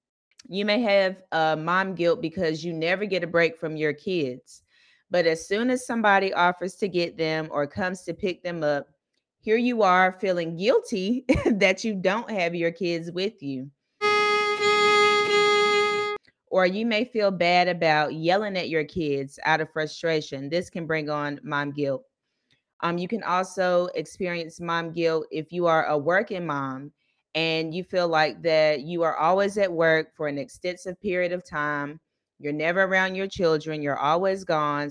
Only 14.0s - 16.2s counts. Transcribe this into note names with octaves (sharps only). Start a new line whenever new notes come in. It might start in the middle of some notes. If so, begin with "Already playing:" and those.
Already playing: G#4
G#4
G#4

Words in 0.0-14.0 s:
you may have uh, mom guilt because you never get a break from your kids. But as soon as somebody offers to get them or comes to pick them up, here you are feeling guilty that you don't have your kids with you.